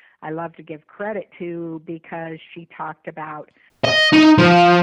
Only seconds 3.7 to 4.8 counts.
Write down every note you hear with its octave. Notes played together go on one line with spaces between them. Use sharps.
D#5
D#4
F3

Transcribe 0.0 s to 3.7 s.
I love to give credit to because she talked about